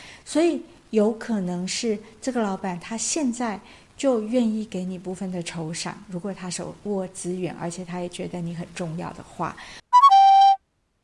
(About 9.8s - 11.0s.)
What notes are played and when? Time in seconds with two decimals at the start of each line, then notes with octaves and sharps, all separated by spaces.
9.93 B5
10.02 C#6
10.10 G5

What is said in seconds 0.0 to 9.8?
所以有可能是这个老板他现在就愿意给你部分的酬赏，如果他手握资源，而且他也觉得你很重要的话，